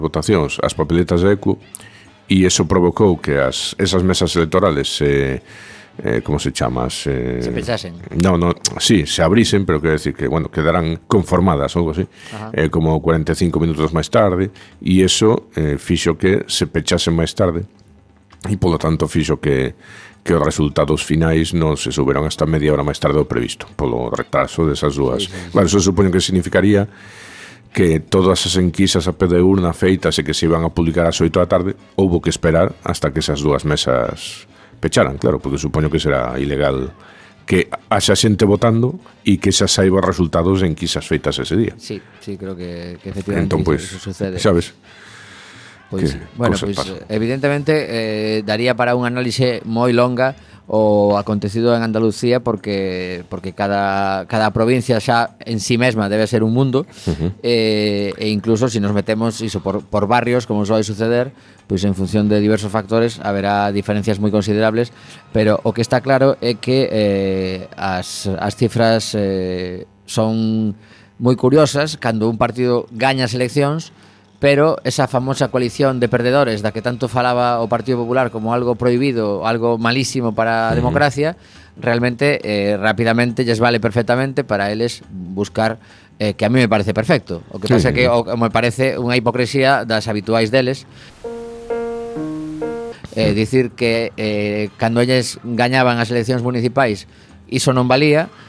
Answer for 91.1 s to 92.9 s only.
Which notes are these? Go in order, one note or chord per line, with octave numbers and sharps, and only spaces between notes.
A#3
A#3
D#3
A#3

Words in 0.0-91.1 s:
votacións as papeletas de ECU e eso provocou que as, esas mesas electorales se... Eh, como se chama? Se, se pechasen. No, no, sí, se abrisen, pero quero decir que, bueno, quedarán conformadas, algo así, Ajá. eh, como 45 minutos máis tarde, e eso eh, fixo que se pechasen máis tarde e polo tanto fixo que que os resultados finais non se suberon hasta media hora máis tarde do previsto, polo retraso desas dúas. Sí, sí, sí. Bueno, eso supoño que significaría que todas as enquisas a pé de urna feitas e que se iban a publicar ás 8 da tarde, houbo que esperar hasta que esas dúas mesas pecharan, claro, porque supoño que será ilegal que haxa xente votando e que xa saiba resultados en enquisas feitas ese día. Sí, sí, creo que, que efectivamente entón, pues, eso sucede. Sabes? Pois, que bueno, pois, pasan. evidentemente eh, daría para un análise moi longa o acontecido en Andalucía porque porque cada cada provincia xa en sí mesma debe ser un mundo uh -huh. eh, e incluso se si nos metemos iso por, por barrios como soe suceder pois en función de diversos factores haberá diferencias moi considerables pero o que está claro é que eh, as, as cifras eh, son moi curiosas cando un partido gaña as eleccións pero esa famosa coalición de perdedores da que tanto falaba o Partido Popular como algo prohibido, algo malísimo para a democracia, realmente eh, rapidamente lles vale perfectamente para eles buscar eh, que a mí me parece perfecto. O que pasa sí. que o, me parece unha hipocresía das habituais deles,